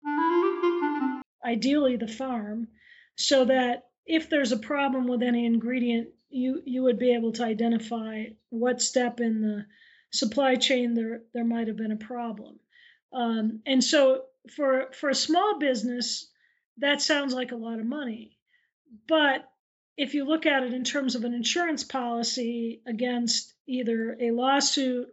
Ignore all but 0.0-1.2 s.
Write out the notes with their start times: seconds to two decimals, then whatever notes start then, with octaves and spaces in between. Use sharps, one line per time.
0.05 D4
0.18 E4
0.30 F4
0.43 G4
0.62 F4
0.82 D4
0.94 D4
1.00 C4